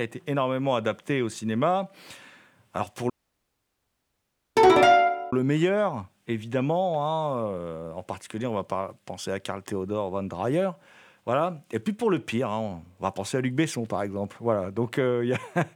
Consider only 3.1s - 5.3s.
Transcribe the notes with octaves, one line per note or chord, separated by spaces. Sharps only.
A4
F#4
E4
D4
F5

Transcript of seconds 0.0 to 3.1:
été énormément adaptée au cinéma. Alors pour